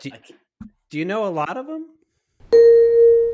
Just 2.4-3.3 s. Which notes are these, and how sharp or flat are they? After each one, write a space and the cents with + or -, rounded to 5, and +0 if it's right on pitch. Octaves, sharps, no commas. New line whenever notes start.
A#4 -5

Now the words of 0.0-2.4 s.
Do- Do you know a lot of them?